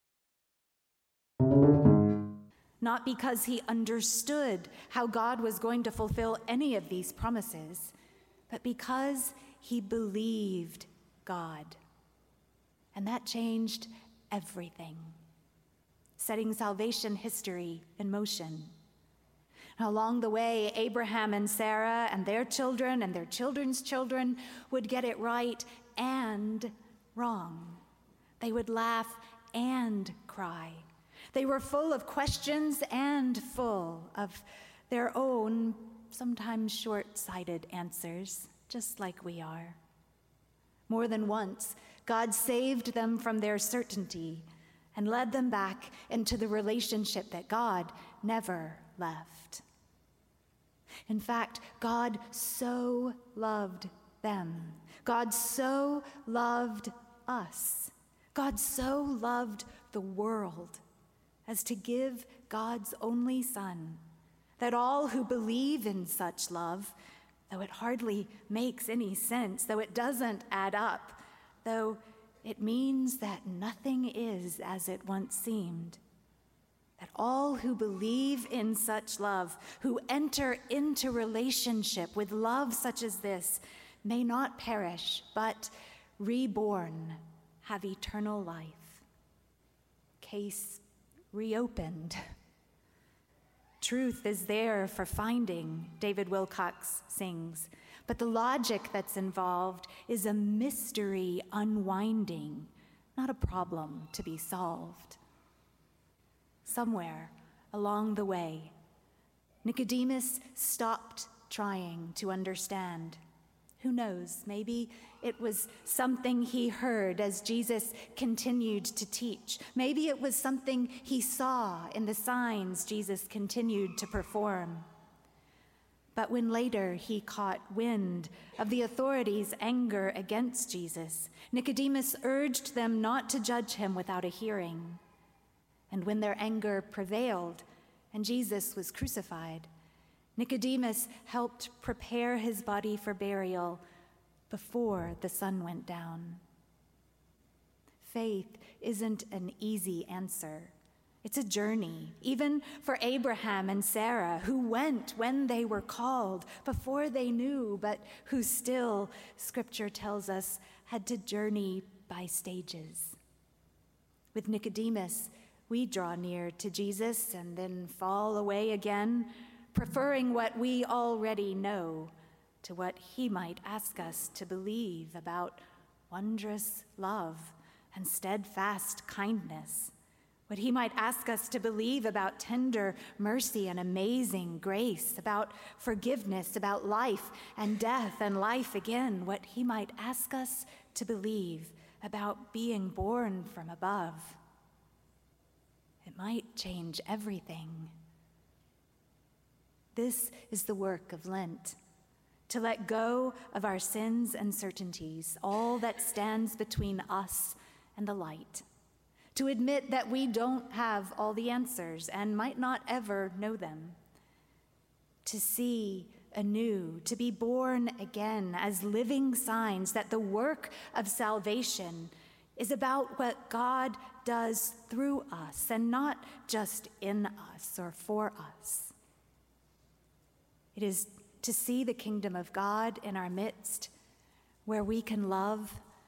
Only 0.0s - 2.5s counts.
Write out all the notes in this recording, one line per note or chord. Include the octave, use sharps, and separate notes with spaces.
C3
C#3
D3
D3
G#2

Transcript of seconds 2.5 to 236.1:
not because he understood how God was going to fulfill any of these promises, but because he believed God. And that changed everything, setting salvation history in motion. along the way, Abraham and Sarah and their children and their children's children would get it right and wrong. They would laugh and cry. They were full of questions and full of their own, sometimes short sighted answers, just like we are. More than once, God saved them from their certainty and led them back into the relationship that God never left. In fact, God so loved them. God so loved us. God so loved the world as to give God's only Son, that all who believe in such love though it hardly makes any sense, though it doesn't add up, though it means that nothing is as it once seemed, that all who believe in such love, who enter into relationship with love such as this, may not perish, but reborn, have eternal life. Case reopened. Truth is there for finding, David Wilcox sings, but the logic that's involved is a mystery unwinding, not a problem to be solved somewhere along the way, Nicodemus stopped trying to understand. Who knows? Maybe it was something he heard as Jesus continued to teach. Maybe it was something he saw in the signs Jesus continued to perform. But when later he caught wind of the authorities' anger against Jesus, Nicodemus urged them not to judge him without a hearing. And when their anger prevailed and Jesus was crucified, Nicodemus helped prepare his body for burial before the sun went down. Faith isn't an easy answer. It's a journey, even for Abraham and Sarah, who went when they were called, before they knew, but who still, scripture tells us, had to journey by stages. With Nicodemus, we draw near to Jesus and then fall away again, preferring what we already know to what he might ask us to believe about wondrous love and steadfast kindness, what he might ask us to believe about tender mercy and amazing grace, about forgiveness, about life and death and life again, what he might ask us to believe about being born from above. It might change everything. This is the work of Lent to let go of our sins and certainties, all that stands between us and the light, to admit that we don't have all the answers and might not ever know them, to see anew, to be born again as living signs that the work of salvation is about what God does through us and not just in us or for us. It is to see the kingdom of God in our midst where we can love